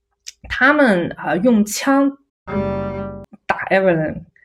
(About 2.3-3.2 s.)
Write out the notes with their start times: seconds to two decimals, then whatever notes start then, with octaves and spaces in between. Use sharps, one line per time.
2.47 F#1 G3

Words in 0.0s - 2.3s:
他们啊用枪